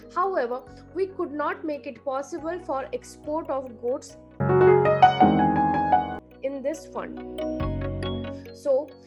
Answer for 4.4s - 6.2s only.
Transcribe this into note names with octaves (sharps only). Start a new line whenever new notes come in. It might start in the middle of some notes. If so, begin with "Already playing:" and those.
Already playing: F#2 C#3 G#3
F#4
F#4
G#4
D#5
F#5
E2 D#3 G#3 C4 F#5
G#5
G#5
G#5
F#5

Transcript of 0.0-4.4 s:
However we could not make it possible for export of goods